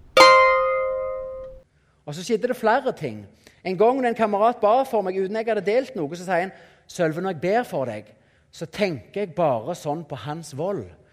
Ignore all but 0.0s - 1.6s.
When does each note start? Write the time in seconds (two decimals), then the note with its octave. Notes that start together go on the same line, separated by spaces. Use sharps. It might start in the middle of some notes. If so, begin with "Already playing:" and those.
0.17 C5 D#5 C6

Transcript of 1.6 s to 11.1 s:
Og så skjedde det flere ting. En gang en kamerat ba for meg uten jeg hadde delt noe, så sier han Sølve, når jeg ber for deg, så tenker jeg bare sånn på hans vold.